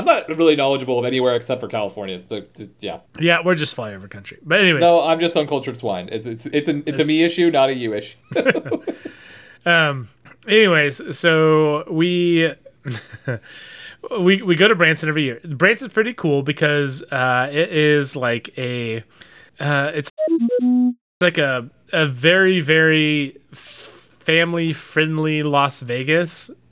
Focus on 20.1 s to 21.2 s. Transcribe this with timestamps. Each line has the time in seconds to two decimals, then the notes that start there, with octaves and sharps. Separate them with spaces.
20.18 D#5
20.29 E4
20.39 A#3
20.50 B4
20.60 B3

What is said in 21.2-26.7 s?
like a a very very family friendly Las Vegas.